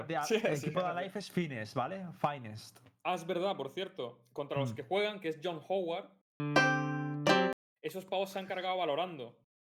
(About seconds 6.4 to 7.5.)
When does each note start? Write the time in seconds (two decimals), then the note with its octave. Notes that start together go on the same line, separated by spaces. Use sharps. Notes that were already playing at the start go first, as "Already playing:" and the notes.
Already playing: D3
6.56 C4 G4 C5
7.27 F#3 C4 G4 D5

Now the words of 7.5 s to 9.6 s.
esos pavos se han cargado valorando.